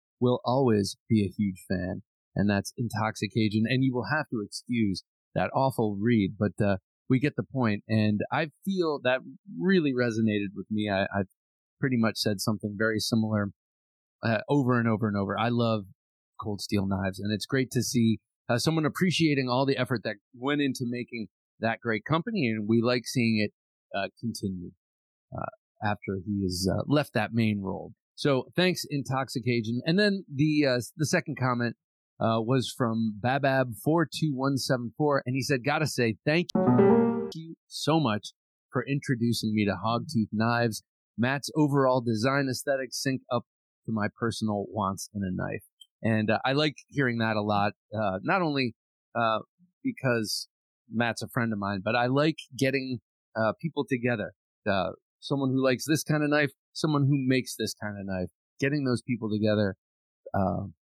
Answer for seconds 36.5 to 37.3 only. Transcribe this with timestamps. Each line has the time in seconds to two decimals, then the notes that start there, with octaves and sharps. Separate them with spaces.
36.55 F#3
36.67 B2
36.78 G3
36.90 A#3